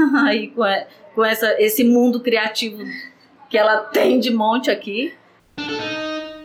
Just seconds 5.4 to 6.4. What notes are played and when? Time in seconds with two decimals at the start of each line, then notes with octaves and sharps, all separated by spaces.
5.58 D4
5.69 A4
5.79 D#4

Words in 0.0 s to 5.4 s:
aí com, com essa, esse mundo criativo que ela tem de monte aqui.